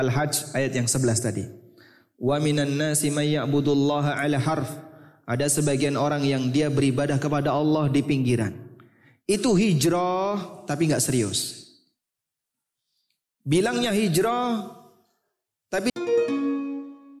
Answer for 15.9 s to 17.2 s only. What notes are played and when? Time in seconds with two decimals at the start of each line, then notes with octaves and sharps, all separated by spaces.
15.96 F4
16.07 A#4
16.17 D#5
16.28 C#4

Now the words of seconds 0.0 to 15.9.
Al-Hajj ayat yang 11 tadi. Wa minan nasi may ya'budullaha ala harf. Ada sebagian orang yang dia beribadah kepada Allah di pinggiran. Itu hijrah tapi enggak serius. Bilangnya hijrah tapi